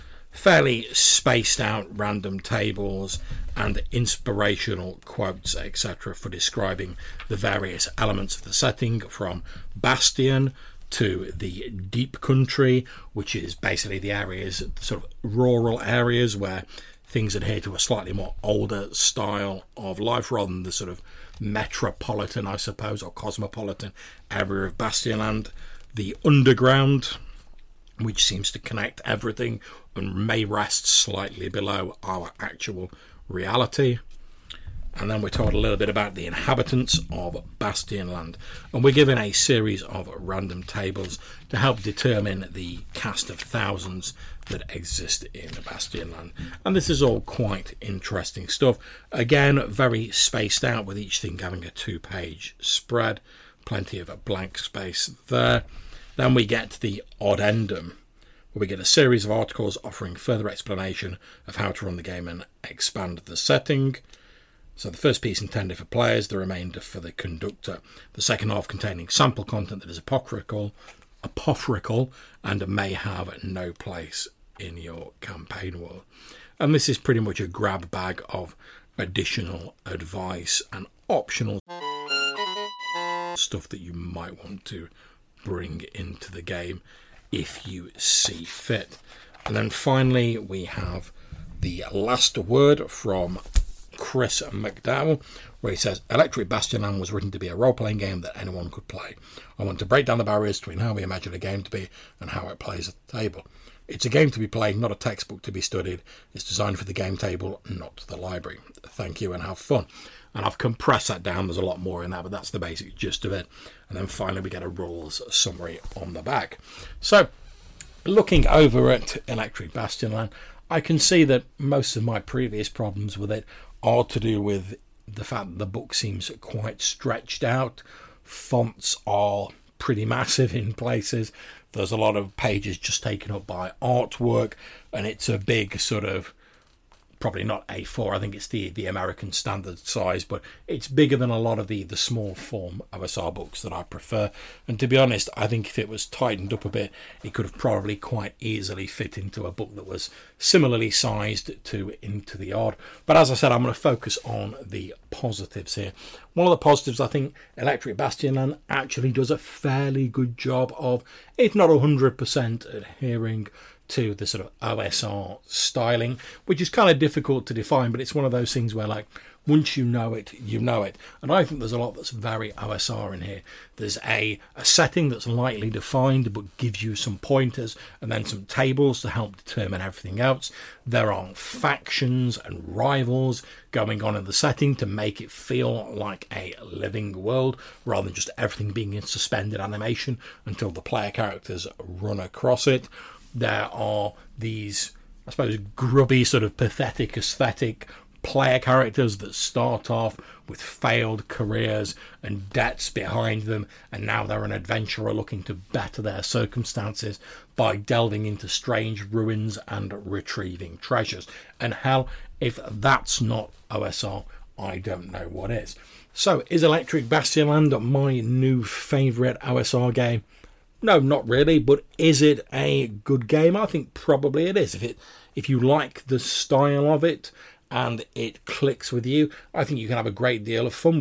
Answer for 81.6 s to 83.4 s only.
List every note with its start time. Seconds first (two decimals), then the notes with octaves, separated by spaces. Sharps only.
81.69 F3
81.80 D3 B5
82.08 C#3 F6
82.37 G#3 B5
82.46 F#3
82.55 G#3
82.81 B5
82.95 F3